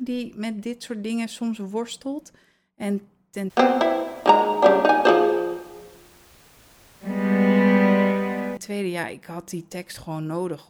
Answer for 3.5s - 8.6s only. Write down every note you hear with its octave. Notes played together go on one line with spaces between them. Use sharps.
B3 C4
E4
D#3 G#3 A#5
C#3 G3 D4
D#4 G#5
F3 G#4 C5
G3 G#3 B3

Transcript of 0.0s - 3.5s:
die met dit soort dingen soms worstelt. En ten